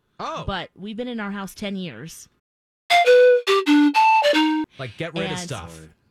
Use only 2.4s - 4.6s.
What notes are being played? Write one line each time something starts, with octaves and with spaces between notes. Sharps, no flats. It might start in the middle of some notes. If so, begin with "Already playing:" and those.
F5
B4
G4
D4
A5
D5
D#4